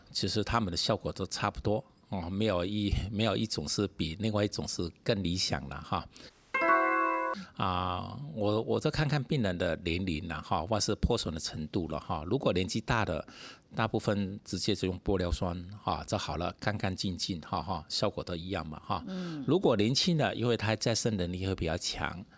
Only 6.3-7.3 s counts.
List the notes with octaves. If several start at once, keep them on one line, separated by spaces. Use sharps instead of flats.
C5
E4
F#4